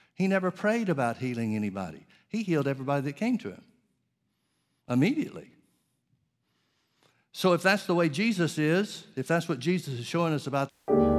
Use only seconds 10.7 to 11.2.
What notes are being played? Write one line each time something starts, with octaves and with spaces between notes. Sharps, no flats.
D#2 D3 G#3 D4 G4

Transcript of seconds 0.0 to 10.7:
He never prayed about healing anybody. He healed everybody that came to him immediately. So, if that's the way Jesus is, if that's what Jesus is showing us about